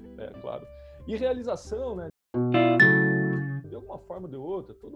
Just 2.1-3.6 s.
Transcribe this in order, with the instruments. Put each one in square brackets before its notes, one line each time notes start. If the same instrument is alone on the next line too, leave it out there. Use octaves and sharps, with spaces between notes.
[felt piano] B2
[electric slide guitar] E4 F4 D5
[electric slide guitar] C#3 [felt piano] F#3 A3 E4 [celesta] A6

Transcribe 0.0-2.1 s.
É, claro. E realização, né?